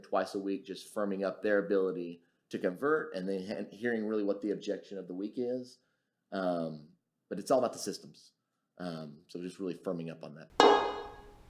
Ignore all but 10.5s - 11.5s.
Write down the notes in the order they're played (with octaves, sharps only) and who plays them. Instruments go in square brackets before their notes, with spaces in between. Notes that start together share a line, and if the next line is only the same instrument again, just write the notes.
[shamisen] G#4